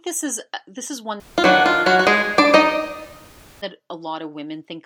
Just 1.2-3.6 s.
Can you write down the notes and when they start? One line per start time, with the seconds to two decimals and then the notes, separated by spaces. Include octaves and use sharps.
1.38 F4
1.44 D#3 F#3 D4 F#4
1.66 F4
1.86 F#3 F#4
1.99 F#4
2.07 G#3 G#4
2.38 D4 D5
2.54 D#4 D#5